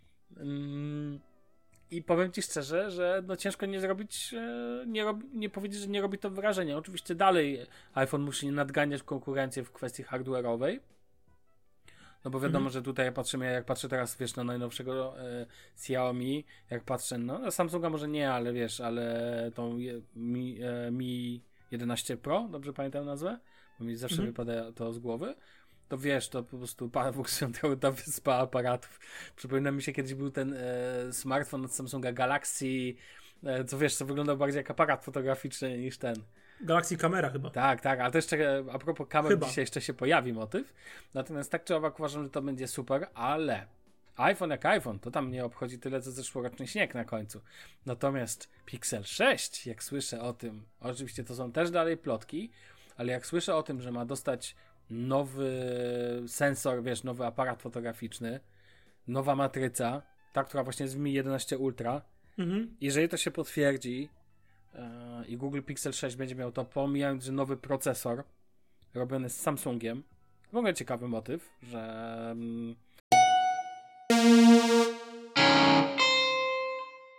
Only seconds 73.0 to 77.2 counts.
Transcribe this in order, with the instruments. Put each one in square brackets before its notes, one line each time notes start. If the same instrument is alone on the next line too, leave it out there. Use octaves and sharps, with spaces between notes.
[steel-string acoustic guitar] F#5
[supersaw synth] A#3
[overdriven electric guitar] D#3 C#4
C5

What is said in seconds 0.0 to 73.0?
Mm, I powiem ci szczerze, że no ciężko nie zrobić, e, nie, robi, nie powiedzieć, że nie robi to wrażenia. Oczywiście dalej iPhone musi nadganiać konkurencję w kwestii hardware'owej no bo wiadomo, że tutaj patrzymy, jak patrzę teraz, wiesz, na najnowszego e, Xiaomi, jak patrzę, no na Samsunga może nie, ale wiesz, ale tą je, Mi, e, Mi 11 Pro, dobrze pamiętam nazwę? Bo mi zawsze mhm. wypada to z głowy. To wiesz, to po prostu funkcjonował ta wyspa aparatów. Przypomina mi się, kiedyś był ten e, smartfon od Samsunga Galaxy, e, co wiesz, co wyglądał bardziej jak aparat fotograficzny niż ten. Galaxy Kamera chyba. Tak, tak, ale to jeszcze a propos kamer chyba. dzisiaj jeszcze się pojawi motyw. Natomiast tak czy owak uważam, że to będzie super, ale iPhone jak iPhone, to tam nie obchodzi tyle, co zeszłoroczny śnieg na końcu. Natomiast Pixel 6, jak słyszę o tym, oczywiście to są też dalej plotki, ale jak słyszę o tym, że ma dostać nowy sensor, wiesz, nowy aparat fotograficzny, nowa matryca, ta, która właśnie jest w Mi 11 Ultra, mhm. jeżeli to się potwierdzi, i Google Pixel 6 będzie miał to, pomijając, że nowy procesor robiony z Samsungiem. W ogóle ciekawy motyw, że mm,